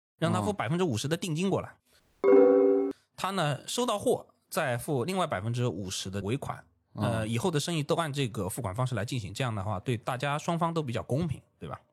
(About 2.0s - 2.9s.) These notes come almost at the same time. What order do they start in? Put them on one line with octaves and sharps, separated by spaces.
G4 B4 C#4 A#4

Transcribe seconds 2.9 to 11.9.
他呢收到货再付另外百分之五十的尾款。呃，以后的生意都按这个付款方式来进行，这样的话对大家双方都比较公平，对吧？